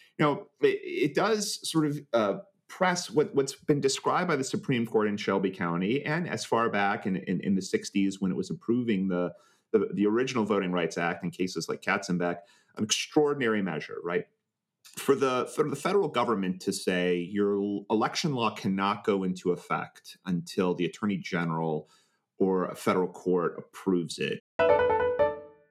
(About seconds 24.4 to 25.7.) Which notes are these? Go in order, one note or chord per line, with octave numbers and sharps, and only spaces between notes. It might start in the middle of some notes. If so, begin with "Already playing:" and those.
B4 E5
A4 D5
B4
A4
B4
A4 D5